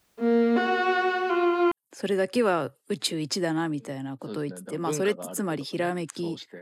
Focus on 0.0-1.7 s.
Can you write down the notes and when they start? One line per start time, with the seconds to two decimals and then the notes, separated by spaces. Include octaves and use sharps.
0.20 A#3
0.56 F#4
1.29 F4